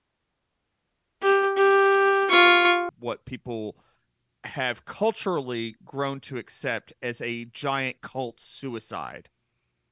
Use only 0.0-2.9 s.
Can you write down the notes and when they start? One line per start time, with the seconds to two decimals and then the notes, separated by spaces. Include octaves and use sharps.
1.22 G4
1.57 G4
2.29 F4 C#6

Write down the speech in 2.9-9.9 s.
what people have culturally grown to accept as a giant cult suicide.